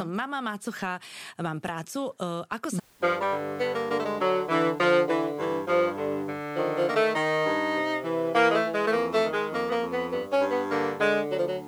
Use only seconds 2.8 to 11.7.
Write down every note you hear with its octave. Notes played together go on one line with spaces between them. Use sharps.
G2 F3
G3
D3
G2 B3
A#3
D3 A#3
A3
G#3
D3 F#3
D3 E3
D3 F3
D3 E3
G2 E3
G2 F3
D3
D3
D#3 F3
F3
D#3 A#3
A3
D#3 D#4
G2
C3
E3
E3 A#3
G#3
A3
E3
G#3
A3
F2 A#3
A3
D#3
G#3
F2 A#3
B3
A#3
F2
B3
G2 B3
C#4
G2
B3
D3 A#3
D3 G#3
D2 F#3
F3
F#3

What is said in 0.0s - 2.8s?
som mama macocha, mám prácu, uh, ako sa...